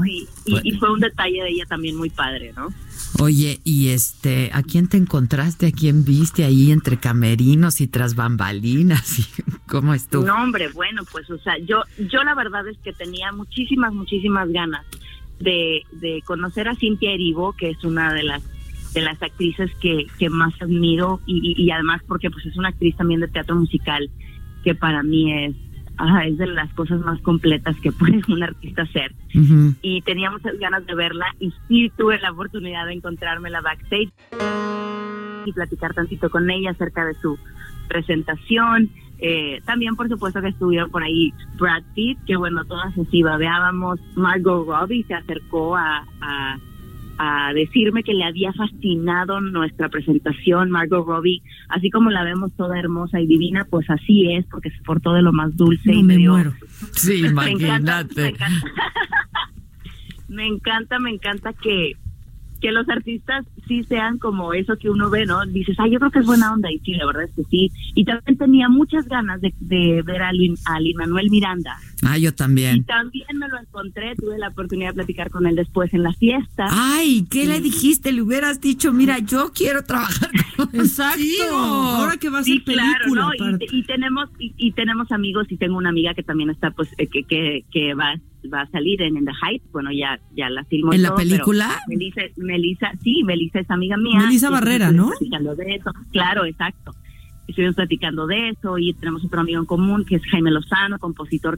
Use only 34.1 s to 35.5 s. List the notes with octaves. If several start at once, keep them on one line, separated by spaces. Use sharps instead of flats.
A#3
G#3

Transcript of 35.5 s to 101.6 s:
y platicar tantito con ella acerca de su presentación. Eh, también, por supuesto, que estuvieron por ahí Brad Pitt, que bueno, todas así babeábamos. Margot Robbie se acercó a a decirme que le había fascinado nuestra presentación, Margot Robbie, así como la vemos toda hermosa y divina, pues así es, porque se portó de lo más dulce y me muero. Sí, imagínate. me encanta, me encanta que que los artistas sí sean como eso que uno ve, ¿no? Dices, ay, yo creo que es buena onda, y sí, la verdad es que sí. Y también tenía muchas ganas de, ver a, Manuel Miranda. Ah, yo también. Y también me lo encontré, tuve la oportunidad de platicar con él después en la fiesta. Ay, ¿qué le dijiste? Le hubieras dicho, mira, yo quiero trabajar con Exacto. Ahora que va a ser película. Claro, y, tenemos y, tenemos amigos y tengo una amiga que también está, pues, eh, que, que, que va va a salir en, The Hype, bueno, ya, ya la filmó. ¿En la película? Melissa, Melissa, sí, Melissa es amiga mía. Melissa Barrera, ¿no? de eso, claro, exacto. Estuvimos platicando de eso y tenemos otro amigo en común que es Jaime Lozano, compositor